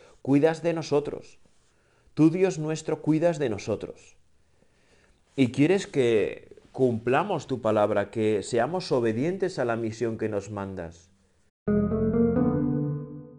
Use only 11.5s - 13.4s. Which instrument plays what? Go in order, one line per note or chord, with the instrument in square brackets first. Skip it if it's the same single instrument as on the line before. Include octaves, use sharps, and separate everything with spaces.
[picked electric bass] F1 G#3
F1 A3
F1 A#3
D3 B3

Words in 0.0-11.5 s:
cuidas de nosotros, tú Dios nuestro, cuidas de nosotros. Y quieres que cumplamos tu palabra, que seamos obedientes a la misión que nos mandas.